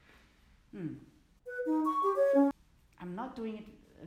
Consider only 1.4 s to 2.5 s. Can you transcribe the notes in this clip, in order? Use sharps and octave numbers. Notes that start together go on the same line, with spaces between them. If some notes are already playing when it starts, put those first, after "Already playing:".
B4
D#4
C#6
G4
C#5
C#4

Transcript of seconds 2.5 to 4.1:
I'm not doing it